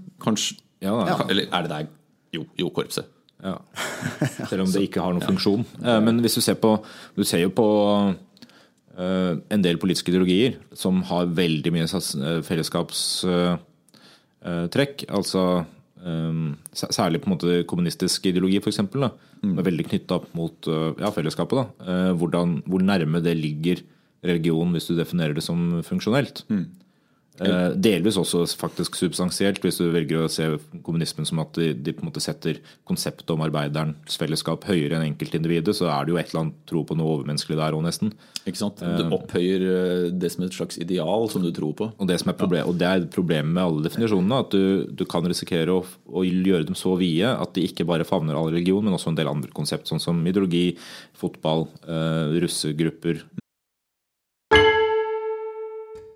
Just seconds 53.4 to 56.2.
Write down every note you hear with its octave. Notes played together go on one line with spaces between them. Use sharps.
A4 G#6 C7 F#7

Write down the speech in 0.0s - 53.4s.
kanskje. Ja, ja. Eller er det der? Jo, jo korpset. Ja. Selv om det ikke har noen funksjon. Eh, Men hvis du ser på Du ser jo på eh, en del politiske ideologier som har veldig mye eh, fellesskapstrekk. Altså særlig på en måte kommunistisk ideologi, f.eks. Mm. Er veldig knytta opp mot ja, fellesskapet. da. Hvordan, hvor nærme det ligger religion hvis du definerer det som funksjonelt. Eh, Delvis også faktisk substansielt, hvis du velger å se kommunismen som at de, på en måte setter konseptet om arbeiderens fellesskap høyere enn enkeltindividet, så er det jo et eller annet tro på noe overmenneskelig der òg, nesten. Ikke sant? Du opphøyer eh, det som et slags ideal som du tror på. Og det, som er problem, og det er problemet med alle definisjonene, at du, du kan risikere å, å gjøre dem så vide at de ikke bare favner all religion, men også en del andre konsept, sånn som ideologi, fotball, eh, russegrupper